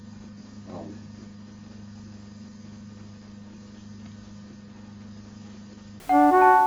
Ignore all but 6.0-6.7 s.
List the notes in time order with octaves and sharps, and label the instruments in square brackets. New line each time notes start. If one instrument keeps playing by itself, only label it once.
[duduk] D4 [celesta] F#5
[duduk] F#4
[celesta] A5